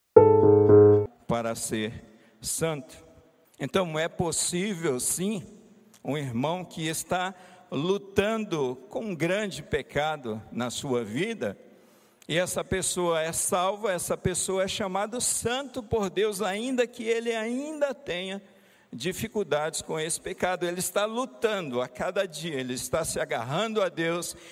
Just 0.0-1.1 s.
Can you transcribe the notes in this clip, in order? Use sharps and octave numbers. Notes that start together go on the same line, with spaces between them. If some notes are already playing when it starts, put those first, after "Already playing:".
G#2 A4
G#2
G#2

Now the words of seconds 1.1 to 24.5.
para ser santo. Então é possível sim um irmão que está lutando com um grande pecado na sua vida, e essa pessoa é salva, essa pessoa é chamado santo por Deus, ainda que ele ainda tenha dificuldades com esse pecado. Ele está lutando a cada dia, ele está se agarrando a Deus,